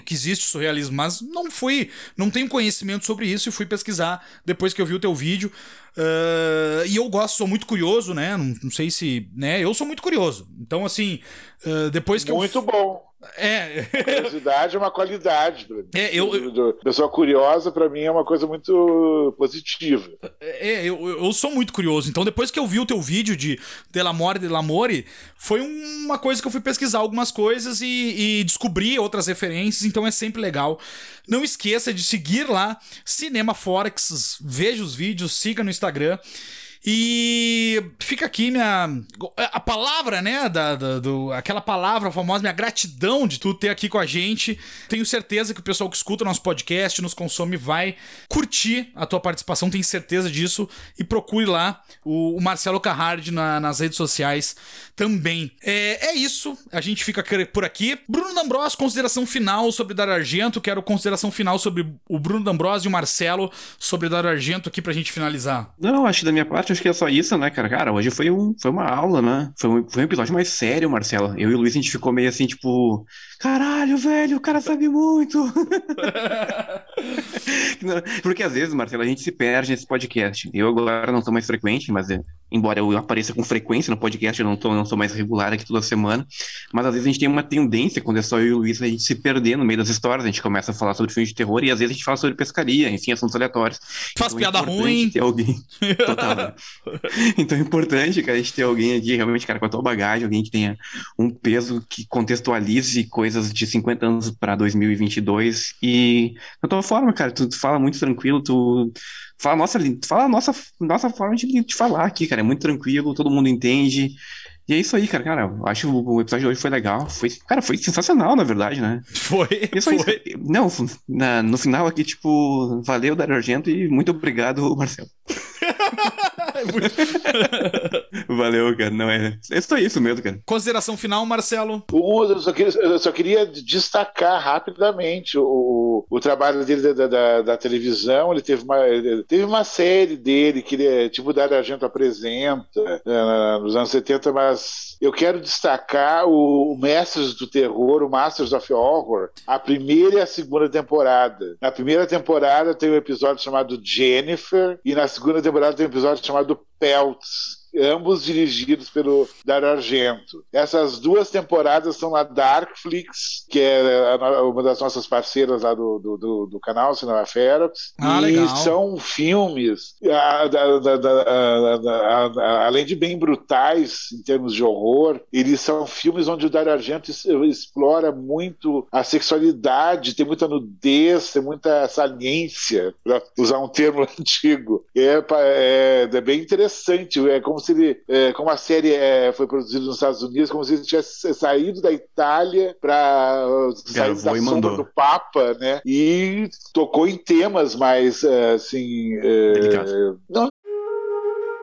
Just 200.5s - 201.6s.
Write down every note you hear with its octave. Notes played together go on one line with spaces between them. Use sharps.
G#4
A#4
G#4
G#4
A#4
A#4